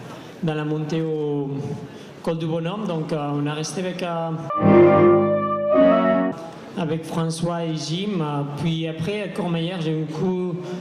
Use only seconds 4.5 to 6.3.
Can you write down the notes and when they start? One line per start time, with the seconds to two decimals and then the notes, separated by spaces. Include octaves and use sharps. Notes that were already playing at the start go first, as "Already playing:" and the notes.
Already playing: D5
4.59 G#2 D#3 G3 C4 F4
5.72 F#3 A#3 C#4 F#4 D#5
5.92 E5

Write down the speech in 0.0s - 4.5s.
dans la montée au col du Bonhomme. Donc, euh, on a resté avec,